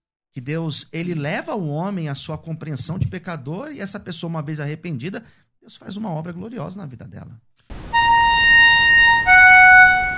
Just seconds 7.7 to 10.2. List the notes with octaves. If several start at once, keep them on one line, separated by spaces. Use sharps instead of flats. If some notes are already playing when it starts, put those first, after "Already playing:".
A#5
F#5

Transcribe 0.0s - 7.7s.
que Deus ele leva o homem à sua compreensão de pecador e essa pessoa uma vez arrependida Deus faz uma obra gloriosa na vida dela.